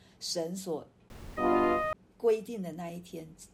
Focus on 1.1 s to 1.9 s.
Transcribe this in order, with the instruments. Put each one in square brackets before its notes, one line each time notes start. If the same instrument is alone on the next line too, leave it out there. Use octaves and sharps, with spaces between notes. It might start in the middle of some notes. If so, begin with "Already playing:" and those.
[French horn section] B2 G3 B3 D4 F4 [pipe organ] D#5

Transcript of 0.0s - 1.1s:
神所